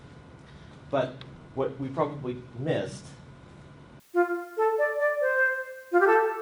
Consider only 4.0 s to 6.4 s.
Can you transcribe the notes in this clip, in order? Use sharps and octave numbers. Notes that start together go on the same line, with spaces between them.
F4
A4
D5
D5
C5
F4
G4
A4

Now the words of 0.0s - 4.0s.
But what we probably missed